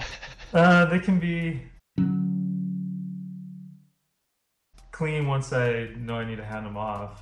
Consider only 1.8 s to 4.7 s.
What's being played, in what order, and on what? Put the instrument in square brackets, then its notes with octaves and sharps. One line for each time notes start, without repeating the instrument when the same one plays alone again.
[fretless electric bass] D3 F#3 C#4